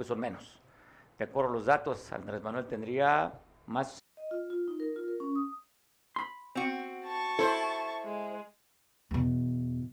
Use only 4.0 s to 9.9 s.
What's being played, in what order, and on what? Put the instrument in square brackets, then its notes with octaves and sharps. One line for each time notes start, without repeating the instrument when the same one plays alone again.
[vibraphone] D#5
F4
F4
D#4
A#4
F4
A#4
C#4
D#6
[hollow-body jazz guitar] B5 C6
[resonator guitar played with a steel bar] C4 F#4
[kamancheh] A5 C#6
[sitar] E4 C5 [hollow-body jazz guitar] A4
[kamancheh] G#3
[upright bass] E2 B2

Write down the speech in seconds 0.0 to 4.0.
son menos. De acuerdo a los datos, Andrés Manuel tendría más